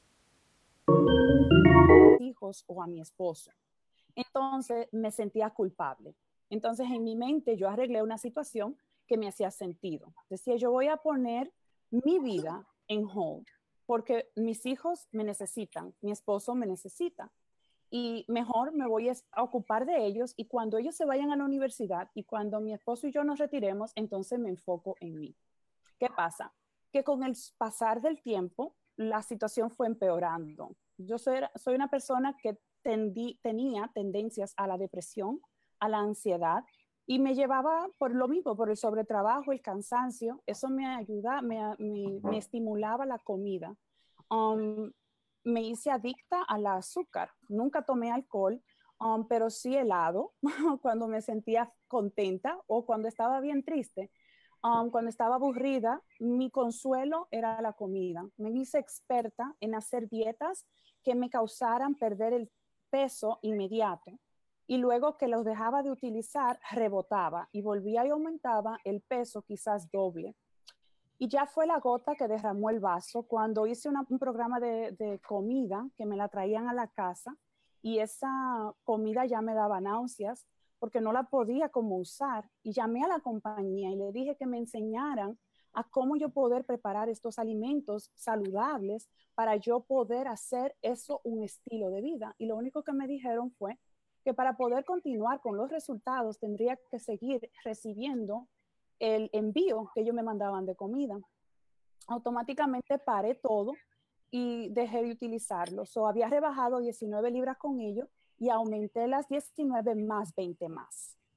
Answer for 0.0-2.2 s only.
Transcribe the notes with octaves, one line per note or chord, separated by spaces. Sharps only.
D3 F3 A#4 C#5
D2 C4 A#4 G6
D#2 C3 C#4
E2 D3 E3 F#3 E4 F6
E2 C#3 E4 F4 A#5 C#6
D#4 F#4 G#4 A#4 B5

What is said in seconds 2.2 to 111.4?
hijos o a mi esposo. Entonces me sentía culpable. Entonces en mi mente yo arreglé una situación que me hacía sentido. Decía, yo voy a poner mi vida en hold porque mis hijos me necesitan, mi esposo me necesita y mejor me voy a ocupar de ellos y cuando ellos se vayan a la universidad y cuando mi esposo y yo nos retiremos, entonces me enfoco en mí. ¿Qué pasa? Que con el pasar del tiempo, la situación fue empeorando. Yo soy, soy una persona que tenía tendencias a la depresión, a la ansiedad y me llevaba por lo mismo, por el sobretrabajo, el cansancio. Eso me ayuda, me, me, estimulaba la comida. Um, me hice adicta al azúcar. Nunca tomé alcohol, um, pero sí helado cuando me sentía contenta o cuando estaba bien triste. Um, cuando estaba aburrida, mi consuelo era la comida. Me hice experta en hacer dietas que me causaran perder el peso inmediato y luego que los dejaba de utilizar, rebotaba y volvía y aumentaba el peso quizás doble. Y ya fue la gota que derramó el vaso cuando hice un programa de, de, comida que me la traían a la casa y esa comida ya me daba náuseas porque no la podía como usar. Y llamé a la compañía y le dije que me enseñaran a cómo yo poder preparar estos alimentos saludables para yo poder hacer eso un estilo de vida. Y lo único que me dijeron fue que para poder continuar con los resultados tendría que seguir recibiendo el envío que ellos me mandaban de comida. Automáticamente paré todo y dejé de utilizarlo. So, había rebajado 19 libras con ellos y aumenté las 19 más 20 más.